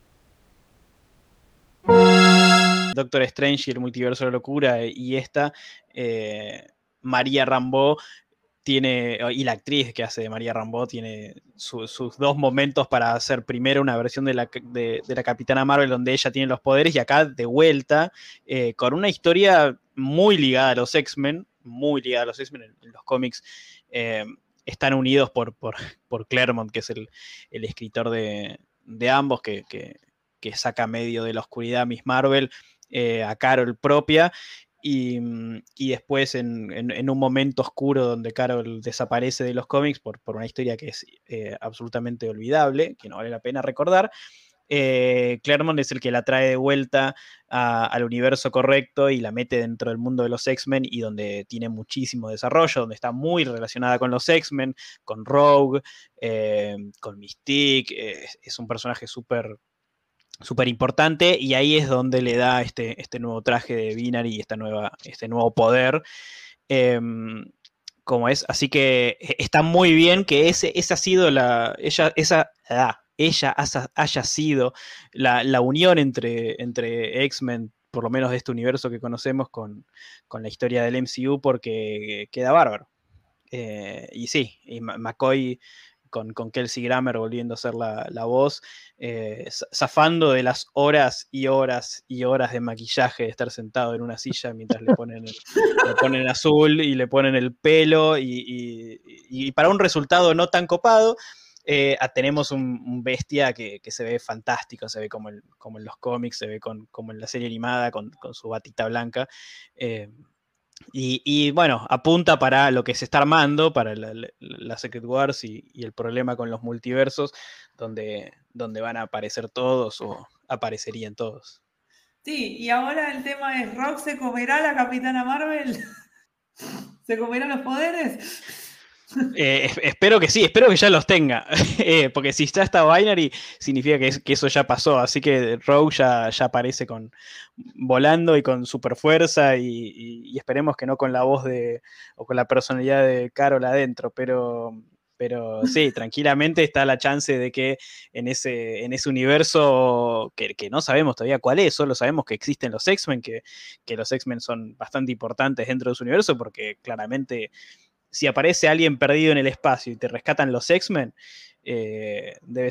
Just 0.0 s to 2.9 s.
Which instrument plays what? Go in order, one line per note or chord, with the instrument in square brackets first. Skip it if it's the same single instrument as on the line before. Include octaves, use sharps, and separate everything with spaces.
[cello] F#3 [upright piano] A#4 [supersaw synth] F5 E6 G#6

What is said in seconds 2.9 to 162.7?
Doctor Strange y el multiverso de la locura y esta, eh, María Rambo tiene, y la actriz que hace de María Rambo tiene sus dos momentos para hacer primero una versión de la, de, la, Capitana Marvel donde ella tiene los poderes y acá de vuelta eh, con una historia muy ligada a los X-Men, muy ligada a los X-Men en, los cómics. Eh, están unidos por, por, Claremont, que es el, escritor de, ambos, que, que saca medio de la oscuridad Miss Marvel, eh, a Carol propia. Y, después en, un momento oscuro donde Carol desaparece de los cómics por, por una historia que es eh, absolutamente olvidable, que no vale la pena recordar, eh, Claremont es el que la trae de vuelta al universo correcto y la mete dentro del mundo de los X-Men y donde tiene muchísimo desarrollo, donde está muy relacionada con los X-Men, con Rogue, con Mystique, es un personaje súper súper importante y ahí es donde le da este, este nuevo traje de Binary y esta nueva, este nuevo poder. Em, como es, así que e, está muy bien que ese, esa ha sido la, ella, esa, ah, ella haya, sido la, unión entre, entre X-Men, por lo menos de este universo que conocemos, con, la historia del MCU, porque queda bárbaro. Eh, y sí, y McCoy con, con, Kelsey Grammer volviendo a ser la, voz, eh, zafando de las horas y horas y horas de maquillaje de estar sentado en una silla mientras le ponen, le ponen azul y le ponen el pelo y para un resultado no tan copado, eh, tenemos un, bestia que, se ve fantástico, se ve como, como en los cómics, se ve como en la serie animada con, su batita blanca. Eh, y, bueno, apunta para lo que se está armando, para la, Secret Wars y, el problema con los multiversos, donde, donde van a aparecer todos o aparecerían todos. Sí, y ahora el tema es, ¿Rock se comerá la Capitana Marvel? ¿Se comerá los poderes? Eh, espero que sí, espero que ya los tenga. Eh, porque si ya está Binary, significa que, que, eso ya pasó. Así que Rogue ya, ya aparece con volando y con super fuerza. Y, esperemos que no con la voz de. o con la personalidad de Carol adentro. Pero. Pero sí, tranquilamente está la chance de que en ese, en ese universo que, no sabemos todavía cuál es, solo sabemos que existen los X-Men, que, que los X-Men son bastante importantes dentro de su universo, porque claramente si aparece alguien perdido en el espacio y te rescatan los X-Men, eh, debe